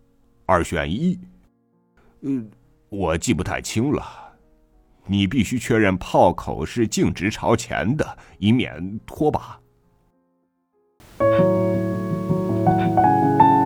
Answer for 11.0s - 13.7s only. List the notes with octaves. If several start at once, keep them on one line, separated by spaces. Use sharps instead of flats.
A2 C#5
F#3
A2
F#3
A2
F#3
F#3
A2
F#3 F#5
F#3
F#5
C#3 G#5
C#3
C#3 A5